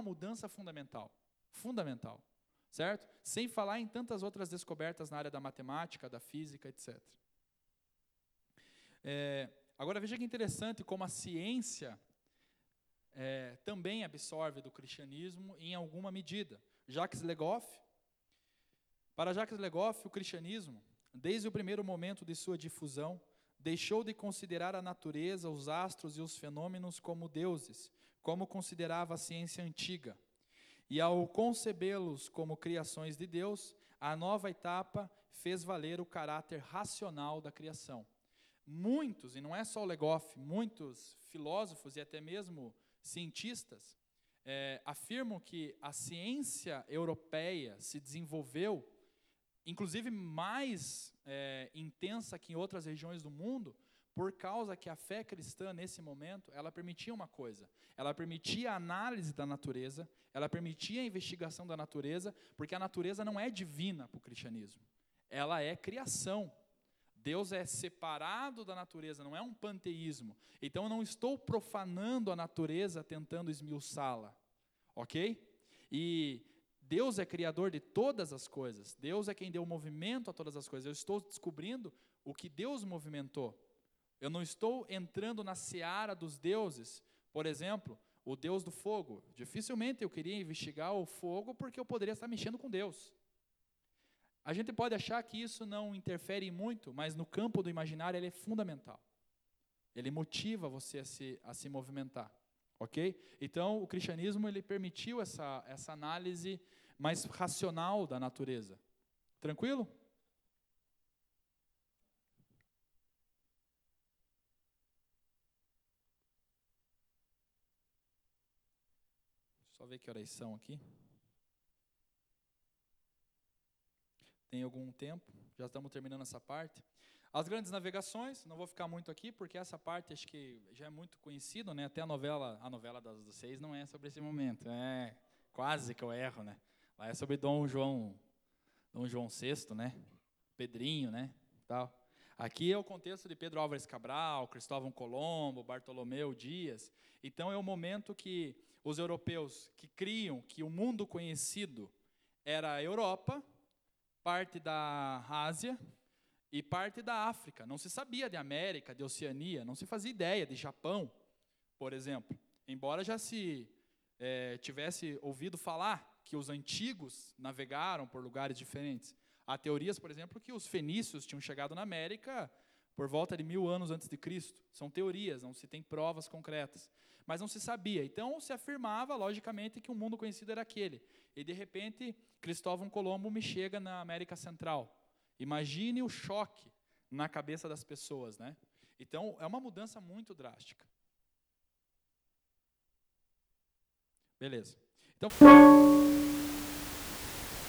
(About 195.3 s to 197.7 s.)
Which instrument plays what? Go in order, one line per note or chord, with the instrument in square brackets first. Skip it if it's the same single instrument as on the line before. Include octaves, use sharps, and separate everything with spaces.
[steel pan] D4 C#5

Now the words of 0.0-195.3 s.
mudança fundamental, fundamental, certo? Sem falar em tantas outras descobertas na área da matemática, da física, etc. É, agora veja que interessante como a ciência é, também absorve do cristianismo em alguma medida. Jacques Legoff, para Jacques Legoff, o cristianismo, desde o primeiro momento de sua difusão, deixou de considerar a natureza, os astros e os fenômenos como deuses, como considerava a ciência antiga. E ao concebê-los como criações de Deus, a nova etapa fez valer o caráter racional da criação. Muitos, e não é só o Legoff, muitos filósofos e até mesmo cientistas é, afirmam que a ciência europeia se desenvolveu, inclusive mais é, intensa que em outras regiões do mundo, por causa que a fé cristã nesse momento ela permitia uma coisa, ela permitia a análise da natureza, ela permitia a investigação da natureza, porque a natureza não é divina para o cristianismo, ela é criação. Deus é separado da natureza, não é um panteísmo. Então eu não estou profanando a natureza tentando esmiuçá-la. Ok? E Deus é criador de todas as coisas. Deus é quem deu movimento a todas as coisas. Eu estou descobrindo o que Deus movimentou. Eu não estou entrando na seara dos deuses. Por exemplo, o Deus do fogo. Dificilmente eu queria investigar o fogo porque eu poderia estar mexendo com Deus. A gente pode achar que isso não interfere muito, mas no campo do imaginário ele é fundamental. Ele motiva você a se, a se movimentar, ok? Então, o cristianismo ele permitiu essa, essa análise mais racional da natureza. Tranquilo? Só ver que horas são aqui. Tem algum tempo, já estamos terminando essa parte. As grandes navegações, não vou ficar muito aqui, porque essa parte acho que já é muito conhecido, né? Até a novela, a novela das seis não é sobre esse momento, é quase que eu erro, né? Lá é sobre Dom João, Dom João VI, né? Pedrinho, né? Tal. Aqui é o contexto de Pedro Álvares Cabral, Cristóvão Colombo, Bartolomeu Dias. Então é o momento que os europeus que criam que o mundo conhecido era a Europa, parte da Ásia e parte da África. Não se sabia de América, de Oceania, não se fazia ideia de Japão, por exemplo. Embora já se é, tivesse ouvido falar que os antigos navegaram por lugares diferentes. Há teorias, por exemplo, que os fenícios tinham chegado na América por volta de mil anos antes de Cristo. São teorias, não se tem provas concretas. Mas não se sabia. Então se afirmava, logicamente, que o mundo conhecido era aquele. E de repente, Cristóvão Colombo me chega na América Central. Imagine o choque na cabeça das pessoas, né? Então é uma mudança muito drástica. Beleza. Então